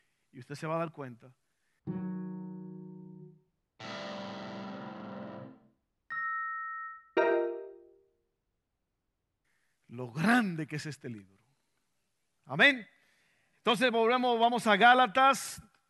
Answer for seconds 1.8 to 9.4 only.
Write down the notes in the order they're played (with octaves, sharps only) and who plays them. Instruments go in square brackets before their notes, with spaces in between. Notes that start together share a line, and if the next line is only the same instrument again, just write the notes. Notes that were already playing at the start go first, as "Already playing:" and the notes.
[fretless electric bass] D#3 F#3
[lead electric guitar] C2 A2
[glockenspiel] E6 A#6
[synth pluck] F4 G4 A#4 D#5 E5 A#5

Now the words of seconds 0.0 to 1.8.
y usted se va a dar cuenta